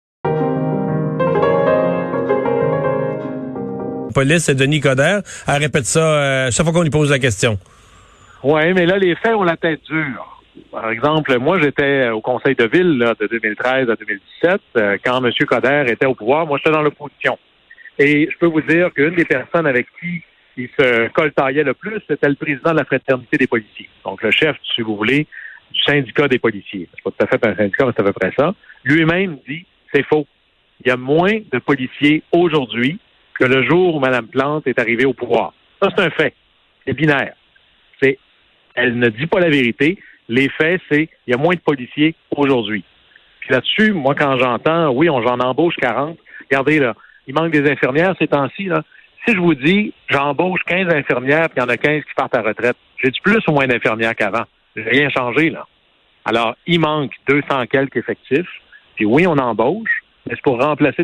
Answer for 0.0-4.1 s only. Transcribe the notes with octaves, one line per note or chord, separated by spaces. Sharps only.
D#3 G4 A#4
C4
D#3
G3
D#3
C4
F3 C5
A#4
D#4 G#4 C5
A#4 C#5
F3
C4 C5 D#5
F3
D#4
C3 A#4 C#5
G#3 G#4 C5
C3 A#4 C#5
D#3 C5
C3 C#5
G#4 C5
G#3
D#4
C4
A#2
G3 G4 A#4
D#4
G4 A#4
C4